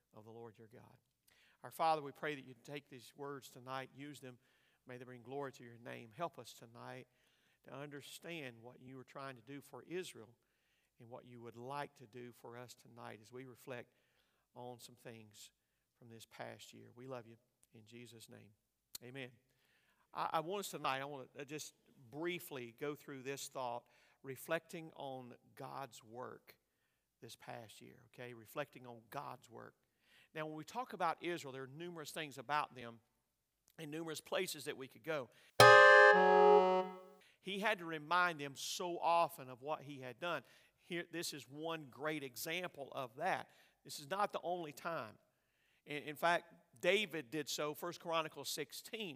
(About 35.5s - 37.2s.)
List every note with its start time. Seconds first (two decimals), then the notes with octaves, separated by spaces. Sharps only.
35.60 G#4 C5 D5
36.14 F#3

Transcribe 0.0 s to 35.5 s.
of the Lord your God. Our Father, we pray that you take these words tonight, use them. May they bring glory to your name. Help us tonight to understand what you were trying to do for Israel and what you would like to do for us tonight as we reflect on some things from this past year. We love you in Jesus' name. Amen. I, I want us tonight, I want to uh, just briefly go through this thought, reflecting on God's work this past year, okay? Reflecting on God's work. Now, when we talk about Israel, there are numerous things about them and numerous places that we could go.